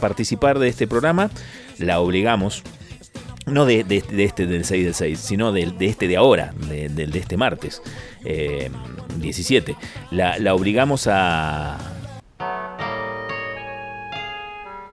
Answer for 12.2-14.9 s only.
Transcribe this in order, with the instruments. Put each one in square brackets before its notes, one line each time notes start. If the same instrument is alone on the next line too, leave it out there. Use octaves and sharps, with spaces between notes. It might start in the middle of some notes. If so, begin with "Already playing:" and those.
[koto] F#3 [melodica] A3 B3
[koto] A2 G3 A#3 [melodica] D#5
[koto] C#5
[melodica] G#5
[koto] G#4 F5
[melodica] G3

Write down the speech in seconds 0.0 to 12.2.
participar de este programa la obligamos, no de, de- este del 6 del 6, sino de, este de ahora, de este martes, eh, 17. La, la obligamos a...